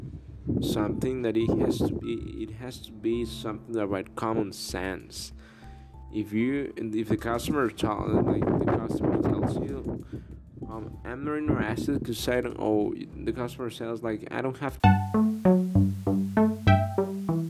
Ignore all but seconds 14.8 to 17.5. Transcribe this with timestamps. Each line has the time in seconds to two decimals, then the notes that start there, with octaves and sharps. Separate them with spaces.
14.84 G2 F#5 A5
15.14 A3
15.45 F#3
15.75 G2
16.07 G2
16.37 A3
16.67 G2 E5 G5
16.98 G3
17.29 E3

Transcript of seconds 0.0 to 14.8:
something that it has to be it has to be something about common sense. If you if the customer tell like the customer tells you um, I'm not interested because I don't oh the customer says like I don't have